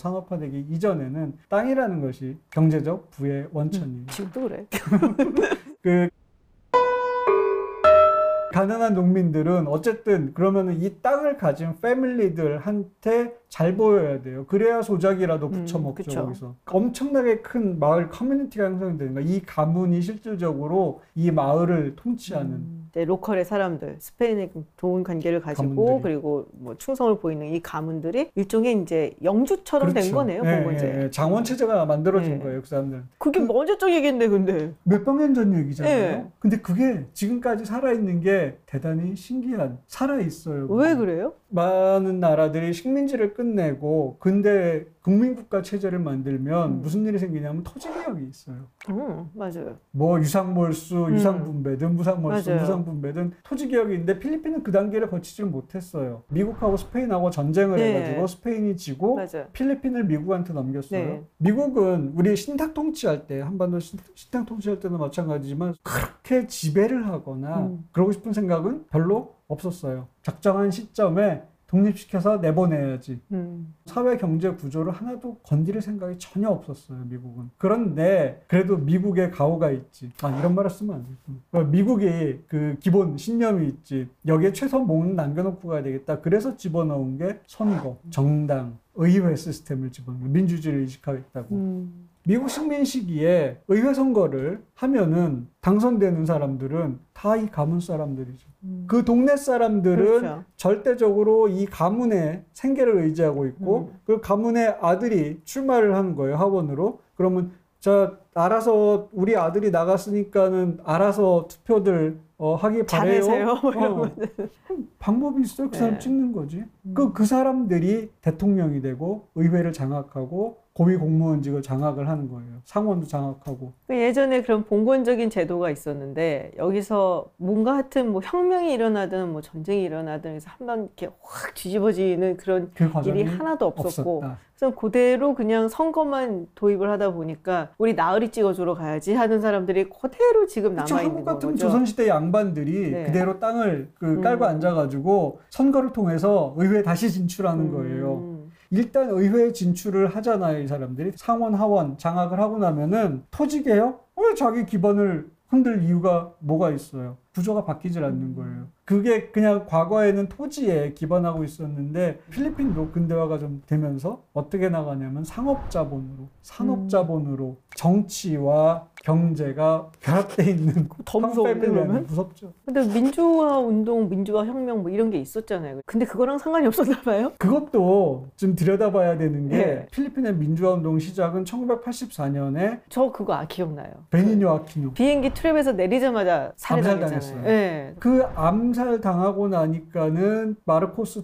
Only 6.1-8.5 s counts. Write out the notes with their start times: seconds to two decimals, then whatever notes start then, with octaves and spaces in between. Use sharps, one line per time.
6.74 B4
7.27 G4 A4
7.84 D#5 E6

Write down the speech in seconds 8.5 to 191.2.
가난한 농민들은 어쨌든 그러면은 이 땅을 가진 family들한테 잘 보여야 돼요. 그래야 소작이라도 음, 붙여먹죠 그쵸. 거기서. 엄청나게 큰 마을 커뮤니티가 형성이 되는 거야. 이 가문이 실질적으로 이 마을을 통치하는. 음. 이제 local의 사람들, 스페인에 좋은 관계를 가지고 가문들이. 그리고 뭐 충성을 보이는 이 가문들이 일종의 이제 영주처럼 된 그렇죠. 거네요. 예, 이제. 예, 예. 장원 체제가 만들어진 네. 거예요, 그 사람들. 그게 언제적 얘기인데 근데. 몇백 년전 얘기잖아요. 예. 근데 그게 지금까지 살아 있는 게 대단히 신기한, 살아 있어요. 왜 그래요? 많은 나라들이 식민지를 끝내고 근대 국민국가 체제를 만들면 음. 무슨 일이 생기냐면 토지개혁이 있어요. 음, 맞아요. 뭐 유상몰수, 음. 유상분배든 무상몰수. 무상분배든 토지개혁인데 필리핀은 그 단계를 거치질 못했어요. 미국하고 스페인하고 전쟁을 네. 해가지고 스페인이 지고 맞아요. 필리핀을 미국한테 넘겼어요. 네. 미국은 우리 신탁 통치할 때 한반도 신- 신탁 통치할 때도 마찬가지지만 그렇게 지배를 하거나 음. 그러고 싶은 생각은 별로 없었어요. 적정한 시점에 독립시켜서 내보내야지. 음. 사회 경제 구조를 하나도 건드릴 생각이 전혀 없었어요, 미국은. 그런데 그래도 미국의 가오가 있지. 아, 이런 말을 쓰면 안 되겠구나. 미국이 그 기본 신념이 있지. 여기에 최소 목은 남겨놓고 가야 되겠다. 그래서 집어넣은 게 선거, 정당, 의회 시스템을 집어넣은. 민주주의를 이식하겠다고. 음. 미국 식민 시기에 의회 선거를 하면은 당선되는 사람들은 다이 가문 사람들이죠. 음. 그 동네 사람들은 그렇죠. 절대적으로 이 가문의 생계를 의지하고 있고 음. 그 가문의 아들이 출마를 하는 거예요 하원으로 그러면 자 알아서 우리 아들이 나갔으니까는 알아서 투표들 어, 하기 바래요. 잘해세요. 뭐 어. 방법이 있어요. 그 사람 네. 찍는 거지. 음. 그, 그 사람들이 대통령이 되고 의회를 장악하고 고위 공무원직을 장악을 하는 거예요. 상원도 장악하고. 그 예전에 그런 봉건적인 제도가 있었는데 여기서 뭔가 하여튼 뭐 혁명이 일어나든 뭐 전쟁이 일어나든 해서 한번 이렇게 확 뒤집어지는 그런 그 일이 하나도 없었고 없었다. 그래서 그대로 그냥 선거만 도입을 하다 보니까 우리 나으리 찍어주러 가야지 하는 사람들이 그대로 지금 남아 한국 있는 같은 거죠. 조선시대 양반들이 네. 그대로 땅을 그 음. 깔고 앉아가지고 선거를 통해서 의회에 다시 진출하는 거예요. 음. 일단 의회에 진출을 하잖아요, 이 사람들이. 상원, 하원 장악을 하고 나면은 토지개혁? 왜 자기 기반을 흔들 이유가 뭐가 있어요? 구조가 바뀌질 않는 음. 거예요. 그게 그냥 과거에는 토지에 기반하고 있었는데 필리핀도 근대화가 좀 되면서 어떻게 나가냐면 상업자본으로, 산업자본으로 정치와 경제가 결합돼 있는 더 무서운데, 패밀리아는 그러면? 무섭죠. 근데 민주화 운동, 민주화 혁명 뭐 이런 게 있었잖아요. 근데 그거랑 상관이 없었나 봐요. 그것도 좀 들여다봐야 되는 게 네. 필리핀의 민주화 운동 시작은 1984년에 저 그거 아 기억나요. 베니뇨 아키뇨 비행기 트랩에서 내리자마자 살해당했잖아요. 암살당했어요. 네. 그 암살 당하고 나니까는 마르코스